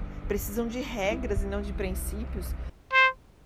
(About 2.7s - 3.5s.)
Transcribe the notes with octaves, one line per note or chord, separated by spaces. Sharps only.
C5